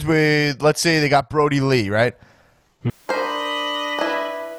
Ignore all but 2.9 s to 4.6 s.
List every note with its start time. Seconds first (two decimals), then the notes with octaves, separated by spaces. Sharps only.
3.09 D4 A#4 C5 D#5 B5
3.99 E4 B4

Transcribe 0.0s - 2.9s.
with, let's say they got Brodie Lee, right?